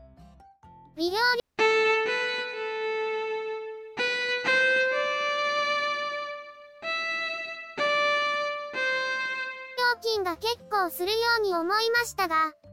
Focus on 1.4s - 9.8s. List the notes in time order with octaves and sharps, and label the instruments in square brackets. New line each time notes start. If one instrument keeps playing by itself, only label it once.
[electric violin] A4
B4
A4
B4
C5
D5
E5
D5
C5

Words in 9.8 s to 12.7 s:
金が結構するように思いましたが、